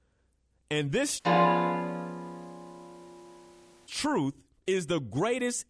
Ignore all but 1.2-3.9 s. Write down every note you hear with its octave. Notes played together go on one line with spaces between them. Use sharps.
F3 B3 C#4 F4 G#4 D5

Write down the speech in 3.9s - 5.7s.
truth is the greatest